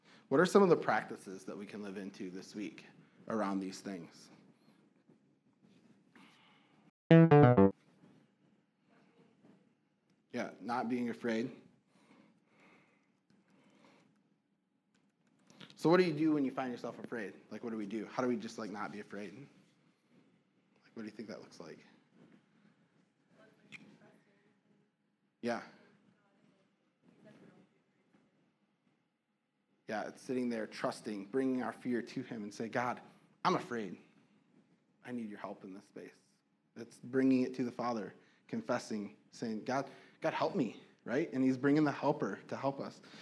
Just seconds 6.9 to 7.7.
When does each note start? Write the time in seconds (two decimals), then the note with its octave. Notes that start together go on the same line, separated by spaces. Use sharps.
7.11 E3
7.31 D3
7.43 B2
7.57 G2